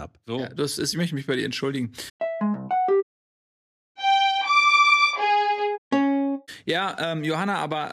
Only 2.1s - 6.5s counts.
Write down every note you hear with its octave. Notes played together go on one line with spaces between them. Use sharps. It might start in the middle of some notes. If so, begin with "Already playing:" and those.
E5
G#3
C2
F#5
G4
G5
D6
G#4
C#4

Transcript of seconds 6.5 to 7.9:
Ja, ähm, Johanna, aber